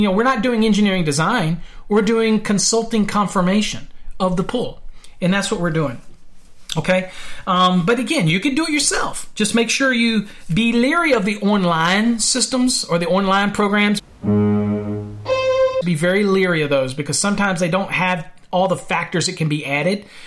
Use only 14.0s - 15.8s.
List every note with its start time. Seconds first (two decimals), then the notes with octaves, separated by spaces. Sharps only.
14.25 G#2
15.27 C5